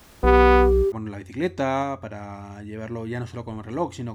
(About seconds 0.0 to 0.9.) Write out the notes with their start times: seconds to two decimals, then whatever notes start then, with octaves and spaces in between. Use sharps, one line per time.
0.23 B1 B3 G4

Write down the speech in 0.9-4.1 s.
poner la bicicleta, para llevarlo ya no solo con el reloj, sino